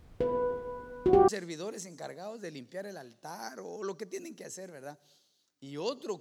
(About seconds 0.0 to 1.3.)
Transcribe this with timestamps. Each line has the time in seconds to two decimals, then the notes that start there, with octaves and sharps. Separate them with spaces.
0.21 B4
1.06 F#4
1.13 G4